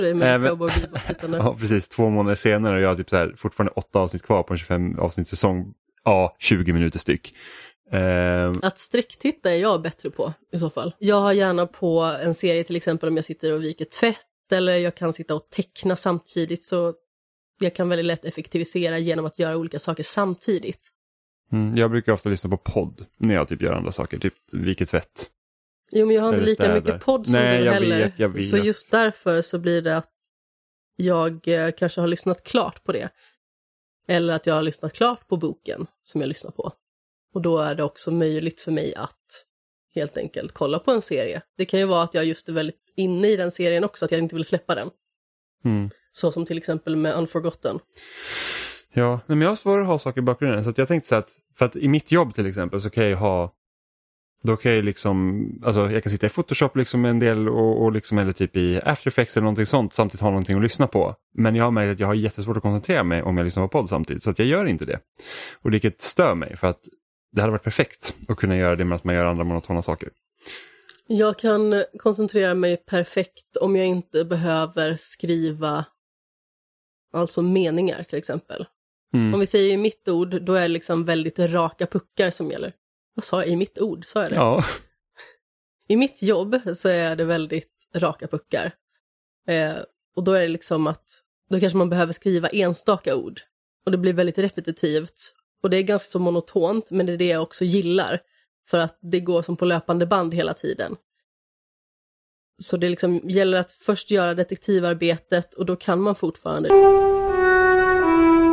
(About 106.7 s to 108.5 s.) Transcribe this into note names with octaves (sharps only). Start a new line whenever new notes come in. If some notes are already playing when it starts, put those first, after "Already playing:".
Already playing: G4
F#4
E4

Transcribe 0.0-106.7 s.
dig med även- Cowboy Bebop-tittande. ja precis, två månader senare och jag har typ så här, fortfarande åtta avsnitt kvar på en 25 avsnitt säsong, ja, 20 minuter styck. Ehm, Att sträcktitta är jag bättre på i så fall. Jag har gärna på en serie till exempel om jag sitter och viker tvätt eller jag kan sitta och teckna samtidigt så jag kan väldigt lätt effektivisera genom att göra olika saker samtidigt. mm, jag brukar ofta lyssna på podd när jag typ gör andra saker, typ viker tvätt. Jo, men jag har inte lika städer. mycket podd som Nej, du jag heller. vet, jag vet. Så just därför så blir det att jag eh, kanske har lyssnat klart på det. Eller att jag har lyssnat klart på boken som jag lyssnar på. Och då är det också möjligt för mig att helt enkelt kolla på en serie. Det kan ju vara att jag just är väldigt inne i den serien också, att jag inte vill släppa den. Mm. Så som till exempel med Unforgotten. Ja, men jag har svårare att ha saker i bakgrunden. Så att jag tänkte så att, för att i mitt jobb till exempel så kan jag ha, då kan jag liksom, alltså jag kan sitta i Photoshop liksom en del och, och liksom eller typ i After Effects eller någonting sånt samtidigt ha någonting att lyssna på. Men jag har märkt att jag har jättesvårt att koncentrera mig om jag lyssnar på podd samtidigt så att jag gör inte det. Och vilket stör mig för att det hade varit perfekt att kunna göra det medan man gör andra monotona saker. Jag kan koncentrera mig perfekt om jag inte behöver skriva alltså meningar till exempel. Mm. Om vi säger i mitt ord, då är det liksom väldigt raka puckar som gäller. Vad sa jag i mitt ord? Sa jag det? Ja, i mitt jobb så är det väldigt raka puckar. Eh, och då är det liksom att då kanske man behöver skriva enstaka ord. Och det blir väldigt repetitivt. Och det är ganska så monotont, men det är det jag också gillar. För att det går som på löpande band hela tiden. Så det liksom gäller att först göra detektivarbetet och då kan man fortfarande